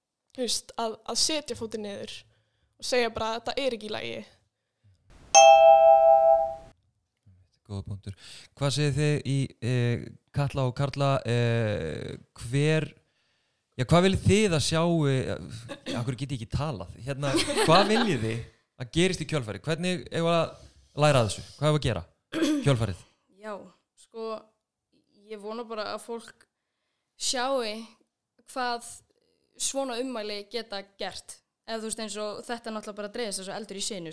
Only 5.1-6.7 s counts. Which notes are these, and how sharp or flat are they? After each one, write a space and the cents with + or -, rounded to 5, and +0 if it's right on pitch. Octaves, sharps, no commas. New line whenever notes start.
E5 +0 G5 +35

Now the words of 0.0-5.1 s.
að, að setja fótið niður og segja bara að þetta er ekki í lagi.